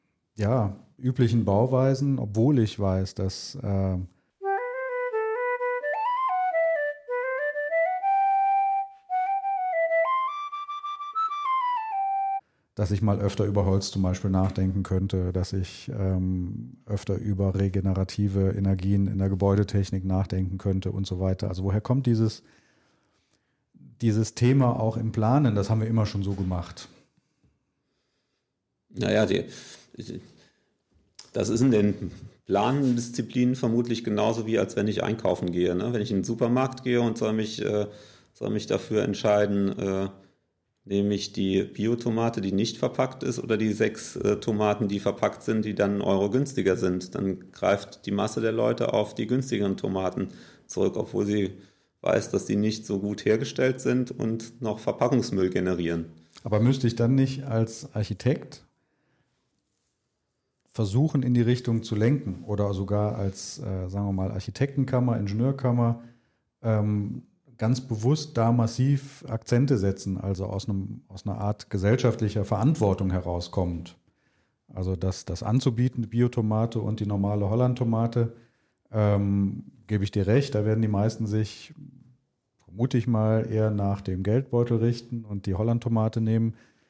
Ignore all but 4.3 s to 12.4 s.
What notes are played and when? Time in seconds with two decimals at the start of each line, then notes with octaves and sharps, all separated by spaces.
4.42 G4
4.57 B4
4.73 C5
4.88 B4
5.11 A4
5.35 B4
5.59 B4
5.81 D5
5.93 A5
6.05 B5
6.17 C6
6.28 F#5
6.52 E5
6.75 D5
7.08 B4
7.23 C5
7.38 D5
7.53 D5
7.70 E5
7.85 F#5
8.01 G5
9.10 F#5
9.26 G5
9.42 G5
9.57 F#5
9.72 E5
9.89 E5
10.04 C6
10.27 D6
10.51 D6
10.67 D6
10.82 D6
10.99 D6
11.14 E6
11.29 D6
11.45 C6
11.60 B5
11.76 A5
11.92 G5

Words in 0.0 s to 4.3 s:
ja, üblichen Bauweisen, obwohl ich weiß, dass, äh,